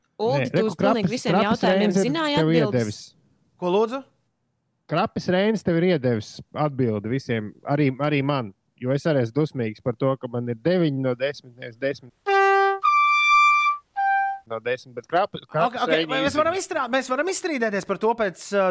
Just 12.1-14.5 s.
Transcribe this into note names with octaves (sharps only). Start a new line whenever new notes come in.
G4
D6
G5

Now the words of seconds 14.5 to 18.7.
no 10. Bet krapis, krapis Okay, okay, mēs, varam izstrā, mēs varam izstrīdēties par to pēc uh,